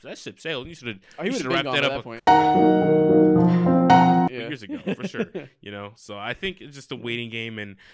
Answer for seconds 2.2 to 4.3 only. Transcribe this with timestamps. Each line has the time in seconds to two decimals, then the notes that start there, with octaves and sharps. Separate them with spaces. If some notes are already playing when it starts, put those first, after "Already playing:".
2.27 D#3 F#5 A#5
2.55 F#3 A#3 D#4
2.82 D#3
3.09 F#3 A#3 D#4
3.36 F3
3.63 C4 F4
3.90 F3 F#5 A#5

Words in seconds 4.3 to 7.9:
couple yeah. years ago for sure. you know, so I think it's just a waiting game, and